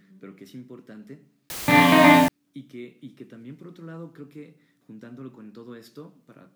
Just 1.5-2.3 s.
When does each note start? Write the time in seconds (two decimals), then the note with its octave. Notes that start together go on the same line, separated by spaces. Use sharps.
1.68 F2 D4
1.92 D#4
2.04 D4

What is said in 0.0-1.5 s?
pero que es importante